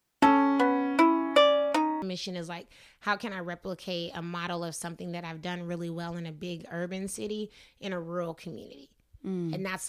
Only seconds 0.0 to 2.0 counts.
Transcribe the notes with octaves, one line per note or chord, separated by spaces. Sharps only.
C#4 A4
B3
E4
D5
D#4